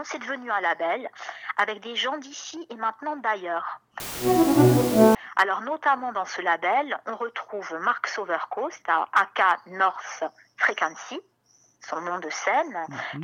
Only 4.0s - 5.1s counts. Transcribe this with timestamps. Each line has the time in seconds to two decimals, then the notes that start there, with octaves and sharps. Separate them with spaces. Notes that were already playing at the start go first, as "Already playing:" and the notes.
4.17 B2
4.27 F#4
4.37 E4
4.46 C#4
4.56 B2 D4
4.75 B3
4.93 B2 A3